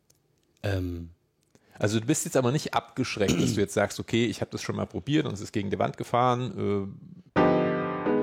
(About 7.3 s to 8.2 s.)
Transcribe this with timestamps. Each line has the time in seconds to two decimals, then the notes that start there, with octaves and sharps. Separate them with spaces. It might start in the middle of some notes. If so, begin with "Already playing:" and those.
7.36 D3 F3 B3 D#4 G4
8.05 D#3 G#3 B3